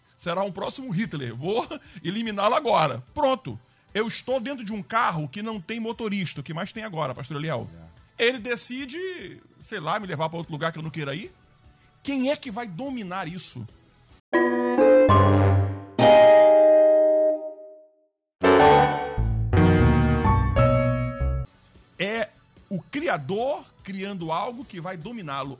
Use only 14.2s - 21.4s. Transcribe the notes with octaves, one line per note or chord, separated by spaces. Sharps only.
B3 F4 D5
D4 A4 C5
G2 C#3 D#5 C6 D6
D#4 G4 G#4 B4 D#5 F5
F#2 A4 C5 E5
D2 D3 A3 F#5 G5
B3
A1
F#2 B2 D#3 F3
D2 A#2
B1 G2 A5 C#6
A#1 B2 C#5 D#5 E6
C2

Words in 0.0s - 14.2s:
será um próximo Hitler. Vou eliminá-lo agora. Pronto. Eu estou dentro de um carro que não tem motorista, o que mais tem agora, pastor Eliel. Ele decide, sei lá, me levar para outro lugar que eu não queira ir. Quem é que vai dominar isso?